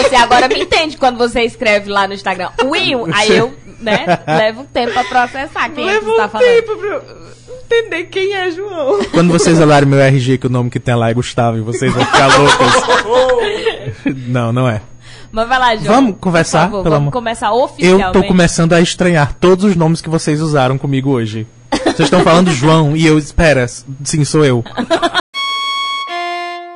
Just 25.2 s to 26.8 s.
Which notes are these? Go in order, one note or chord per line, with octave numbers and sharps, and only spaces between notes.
C#6
F4